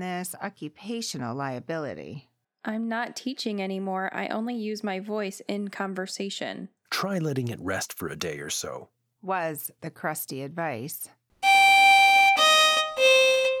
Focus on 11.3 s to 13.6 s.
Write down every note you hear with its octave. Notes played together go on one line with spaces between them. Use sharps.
G5
D#5
C5